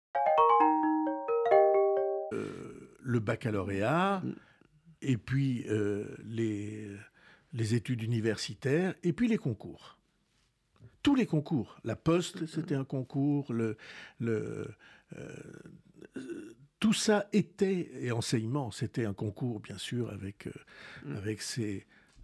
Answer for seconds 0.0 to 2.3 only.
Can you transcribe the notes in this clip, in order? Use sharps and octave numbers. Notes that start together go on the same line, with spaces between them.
C#5 F5 G#5
D#5 G5
A#4 A#5 C#6
G#5 C6
D#4 G5 A#5
D#4
C#5
A#4
F5
G4 D#5 G5
G4
C#5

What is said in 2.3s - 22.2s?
le baccalauréat, et puis euh, les, les études universitaires, et puis les concours. Tous les concours. La poste, c'était un concours. Le, le, tout ça était, et enseignement, c'était un concours, bien sûr, avec, mm. avec ses